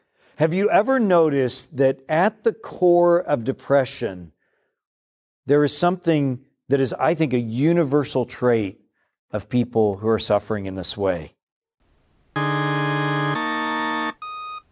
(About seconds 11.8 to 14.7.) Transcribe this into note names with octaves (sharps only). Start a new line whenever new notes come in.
D3 D#4 G#4 G#5 C6
A#3 D#4 A5 C#6
D#6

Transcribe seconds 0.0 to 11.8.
Have you ever noticed that at the core of depression, there is something that is, I think, a universal trait of people who are suffering in this way.